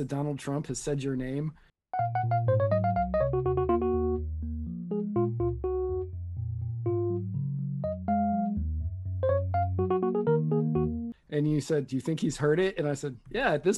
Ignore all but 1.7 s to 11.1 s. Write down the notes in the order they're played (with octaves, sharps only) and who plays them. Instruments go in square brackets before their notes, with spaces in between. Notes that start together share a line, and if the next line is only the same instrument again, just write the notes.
[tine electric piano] F#5
A#2 F5
F#5
A#2
F5
G#2 C5
C#5
F#3 D#5
F5
C2 F5
D#5
C3 C#5
F#4
D#2 F#4
F#4
A#3 F4
F#4
D#2
D#2
A#3
F3
G#3 G#4
A#2 F4
C#2 F4
C#2 F#4
F2
F2
A#2
A#2
G#2 F4
F#3
C#3
F#3
F2 D#5
G#3 F5
F#3
D#2
F#2
F#2
C5
F#2 C#5
F#2 F5
F#3 F#4
F#4
A#3 F#4
G#4
D#3 A#4
A#3 G#4
D#2 F#4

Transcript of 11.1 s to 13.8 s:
And you said, "Do you think he's heard it?" And I said, "Yeah, at this